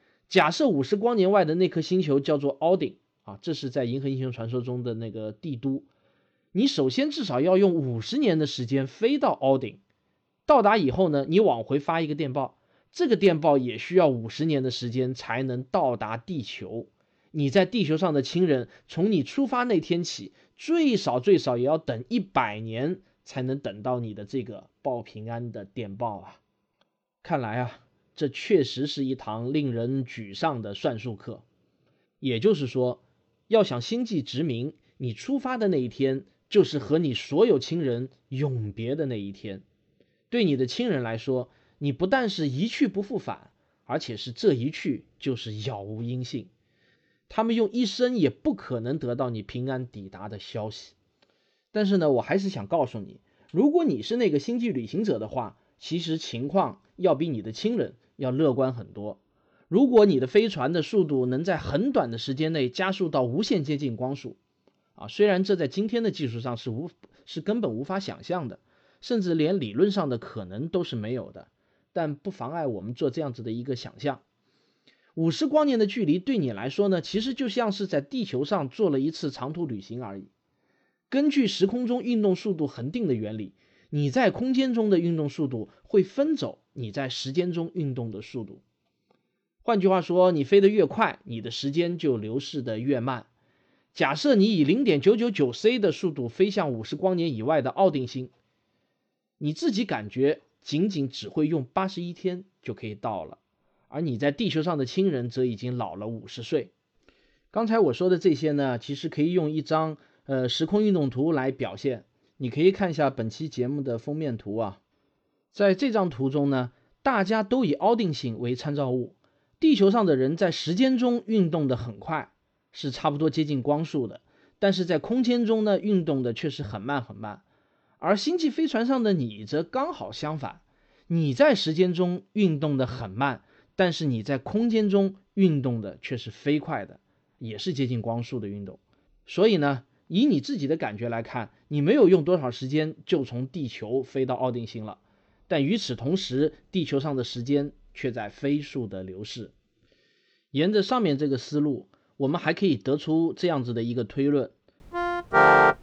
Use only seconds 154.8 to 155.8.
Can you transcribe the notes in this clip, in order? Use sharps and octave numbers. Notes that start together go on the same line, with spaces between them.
F4
D3 F3 A3 G4 A#4